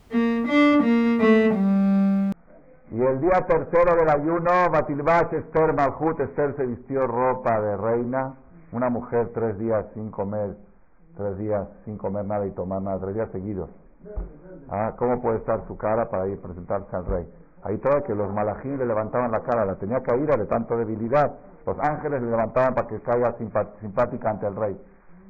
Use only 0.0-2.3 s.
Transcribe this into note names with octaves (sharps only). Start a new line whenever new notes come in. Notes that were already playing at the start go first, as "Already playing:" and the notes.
A#3
D4
A#3
A3
G3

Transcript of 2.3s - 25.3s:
Y el día tercero del ayuno, Batilbach Esther Malhut, Esther se vistió ropa de reina, una mujer tres días sin comer, tres días sin comer nada y tomar nada, tres días seguidos. Ah, ¿Cómo puede estar su cara para ir a presentarse al rey? Ahí estaba que los malajín le levantaban la cara, la tenía caída de tanta debilidad. Los ángeles le levantaban para que caiga simpática ante el rey.